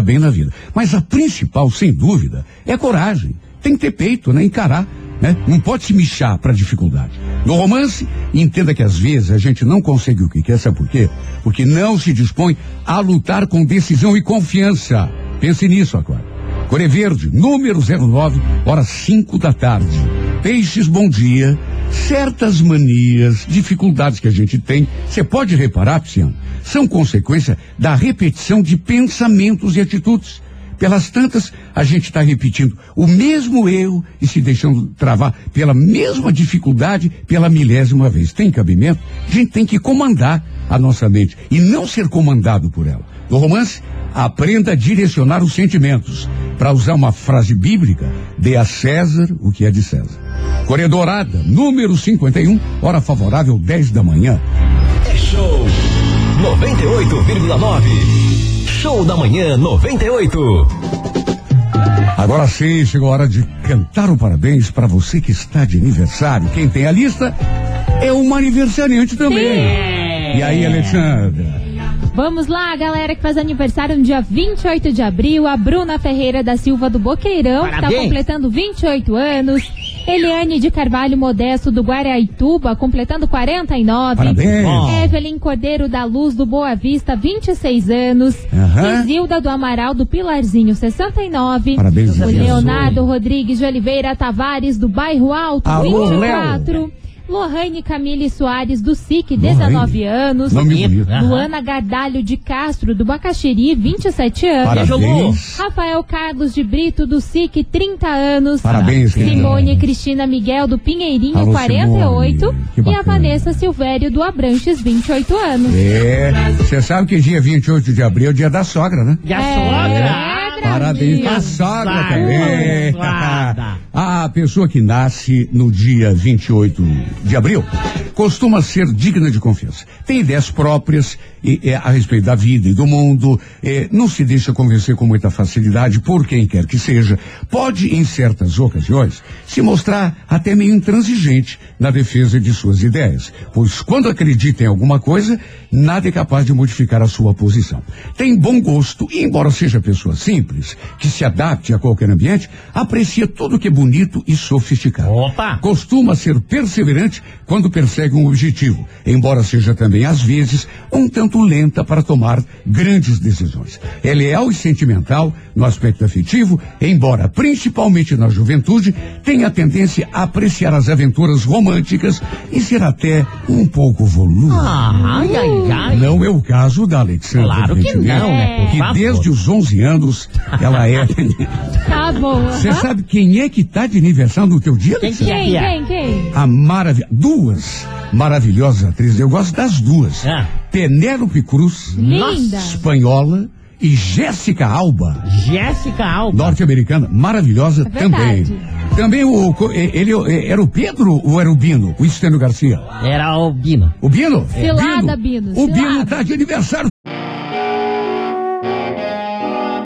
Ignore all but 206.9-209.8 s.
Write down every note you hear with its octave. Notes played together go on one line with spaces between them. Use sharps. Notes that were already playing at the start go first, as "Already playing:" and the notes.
A#2 D3 F3
A#3 D4 G#4 F#5
F#4
F2 A#2
G#3 D#5
B2 D4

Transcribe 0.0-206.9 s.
bem na vida. Mas a principal, sem dúvida, é coragem. Tem que ter peito, né? Encarar, né? Não pode se michar para dificuldade. No romance, entenda que às vezes a gente não consegue o que quer, sabe por quê? Porque não se dispõe a lutar com decisão e confiança. Pense nisso, Aquário. Core Verde, número 09, horas 5 da tarde. Peixes, bom dia. Certas manias, dificuldades que a gente tem, você pode reparar, Pisciano, são consequência da repetição de pensamentos e atitudes. Pelas tantas, a gente está repetindo o mesmo erro e se deixando travar pela mesma dificuldade pela milésima vez. Tem cabimento? A gente tem que comandar a nossa mente e não ser comandado por ela. No romance, aprenda a direcionar os sentimentos. Para usar uma frase bíblica, dê a César o que é de César. Coreia Dourada, número 51, hora favorável 10 da manhã. É show 98,9. Show da manhã 98. Agora sim, chegou a hora de cantar o parabéns para você que está de aniversário. Quem tem a lista é uma aniversariante também. E aí, Alexandra? Vamos lá, galera que faz aniversário no dia 28 de abril, a Bruna Ferreira da Silva do Boqueirão, que tá Parabéns. completando 28 anos. Eliane de Carvalho Modesto do Guaraituba, completando 49. Parabéns. Evelyn Cordeiro da Luz do Boa Vista, 26 anos. Isilda do Amaral do Pilarzinho, 69. Parabéns, O. Leonardo Rodrigues de Oliveira Tavares do Bairro Alto, Alô, 24. Lohane Camille Soares do SIC, 19 anos. Nome bonito. Aham. Luana Gardalho de Castro do Bacaxiri, 27 anos. Parabéns. Rafael Carlos de Brito do SIC, 30 anos. Parabéns, querida. Simone Cristina Miguel do Pinheirinho, Alô, 48. Simone. Que E a. Vanessa Silvério do Abranches, 28 anos. É, você sabe que dia 28 de abril é o dia da sogra, né? E a É, sogra? Parabéns pra sogra também. A pessoa que nasce no dia 28 de abril costuma ser digna de confiança. Tem ideias próprias e, é, a respeito da vida e do mundo, não se deixa convencer com muita facilidade por quem quer que seja. Pode, em certas ocasiões, se mostrar até meio intransigente na defesa de suas ideias, pois quando acredita em alguma coisa, nada é capaz de modificar a sua posição. Tem bom gosto e, embora seja pessoa simples, que se adapte a qualquer ambiente, aprecia tudo que é bonito e sofisticado. Opa! Costuma ser perseverante quando persegue um objetivo, embora seja também, às vezes, um tanto lenta para tomar grandes decisões. É leal e sentimental no aspecto afetivo, embora, principalmente na juventude, tenha a tendência a apreciar as aventuras românticas e ser até um pouco voludo. Ai, ai, ai. Não é o caso da Alexandra. Claro que não, né? Por Que desde os 11 anos ela é. Tá bom. Você sabe quem é que tá de aniversário no teu dia, Alexandra? que Quem, é? quem, quem? A maravilha. Duas maravilhosas atrizes. Eu gosto das duas. Ah. Penélope Cruz, Linda. espanhola, e Jéssica Alba, Jéssica Alba. norte-americana, maravilhosa É também. Também o. Ele era o Pedro ou era o Bino? O Estênio Garcia? Era o Bino. O Bino? Cilada, Bino, O Bino tá de aniversário